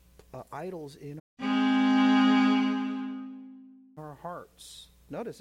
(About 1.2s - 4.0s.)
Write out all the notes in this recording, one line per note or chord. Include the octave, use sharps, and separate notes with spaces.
G#3 C4